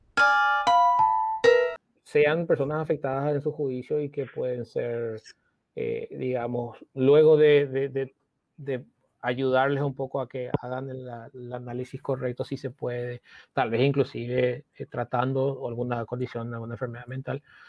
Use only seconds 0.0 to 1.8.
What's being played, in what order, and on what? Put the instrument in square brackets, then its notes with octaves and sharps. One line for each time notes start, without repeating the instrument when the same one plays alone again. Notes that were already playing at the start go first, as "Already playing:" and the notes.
[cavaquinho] D5 G#5 [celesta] F6
[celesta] F5 [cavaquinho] B5
[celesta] A5
[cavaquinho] A#4 E5 [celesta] B4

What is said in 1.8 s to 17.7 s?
sean personas afectadas en su juicio y que pueden ser, eh, digamos, luego de, ayudarles un poco a que hagan el, análisis correcto si se puede, tal vez inclusive tratando alguna condición, alguna enfermedad mental,